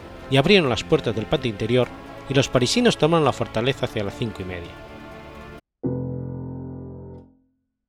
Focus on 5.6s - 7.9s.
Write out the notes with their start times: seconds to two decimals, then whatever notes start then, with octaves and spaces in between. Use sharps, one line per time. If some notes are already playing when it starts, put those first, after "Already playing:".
5.83 F1 C3 B4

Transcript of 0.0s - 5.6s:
y abrieron las puertas del patio interior y los parisinos tomaron la fortaleza hacia las cinco y media.